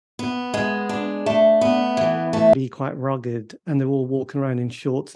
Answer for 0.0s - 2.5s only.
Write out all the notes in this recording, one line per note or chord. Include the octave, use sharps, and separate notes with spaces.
B3
G#3
D4
A3
B3
E3
A3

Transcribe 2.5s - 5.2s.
be quite rugged and they're all walking around in shorts